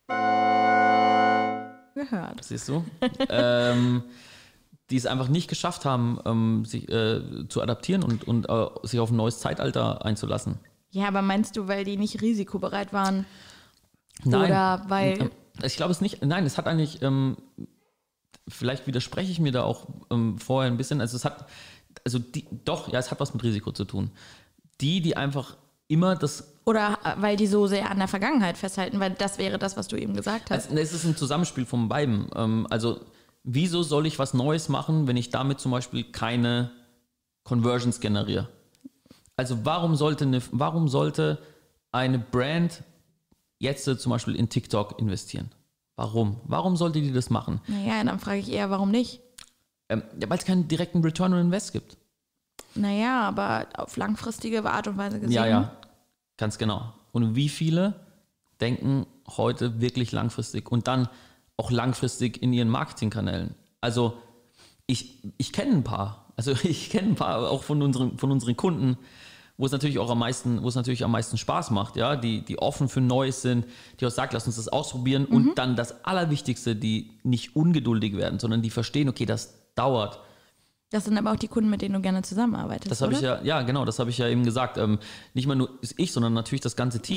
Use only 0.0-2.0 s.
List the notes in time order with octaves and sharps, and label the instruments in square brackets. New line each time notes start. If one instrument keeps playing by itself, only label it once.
[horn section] A2 C4 F#5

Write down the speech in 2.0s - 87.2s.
gehört. siehst du? ähm, die es einfach nicht geschafft haben, ähm, sich äh, zu adaptieren und, und äh, sich auf ein neues Zeitalter einzulassen. Ja, aber meinst du, weil die nicht risikobereit waren? Nein. Oder weil. Ähm, Ich glaube es nicht. Nein, es hat eigentlich, ähm, vielleicht widerspreche ich mir da auch ähm, vorher ein bisschen. Also es hat, also die, doch, ja, es hat was mit Risiko zu tun. Die, die einfach immer das, Oder äh, weil die so sehr an der Vergangenheit festhalten, weil das wäre das, was du eben gesagt hast. also, es ist ein Zusammenspiel von beiden. Ähm, also wieso soll ich was Neues machen, wenn ich damit zum Beispiel keine Conversions generiere? Also warum sollte eine, warum sollte eine Brand jetzt zum Beispiel in TikTok investieren? Warum? Warum sollte die das machen? naja, dann frage ich eher, warum nicht? Ähm, weil es keinen direkten Return on Invest gibt. Naja, aber auf langfristige Art und Weise gesehen. Ja, ja, ganz genau. Und wie viele denken heute wirklich langfristig und dann auch langfristig in ihren Marketingkanälen? Also ich, ich kenne ein paar, also ich kenne ein paar auch von unseren, von unseren Kunden, wo es natürlich auch am meisten, wo es natürlich am meisten Spaß macht, ja, die, die offen für Neues sind, die auch sagen, lass uns das ausprobieren und dann das Allerwichtigste, die nicht ungeduldig werden, sondern die verstehen, okay, das dauert. Das sind aber auch die Kunden, mit denen du gerne zusammenarbeitest. Das habe ich ja, ja, genau, das habe ich ja eben gesagt. Ähm, nicht mal nur ich, sondern natürlich das ganze Team.